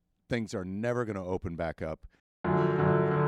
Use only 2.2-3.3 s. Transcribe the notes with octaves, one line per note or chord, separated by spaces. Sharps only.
F#2 D3 F3
F#2 D3 F3
D3